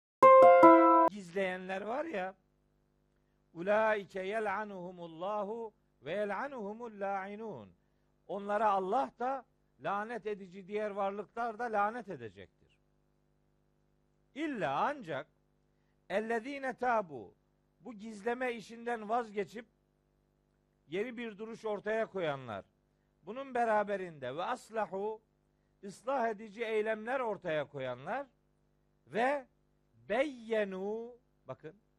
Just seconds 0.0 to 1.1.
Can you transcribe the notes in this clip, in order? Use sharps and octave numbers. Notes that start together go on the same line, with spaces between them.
C5
F5
E4